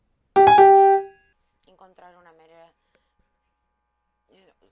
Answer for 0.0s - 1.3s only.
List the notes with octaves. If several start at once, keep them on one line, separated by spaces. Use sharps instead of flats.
G4
G#5
G4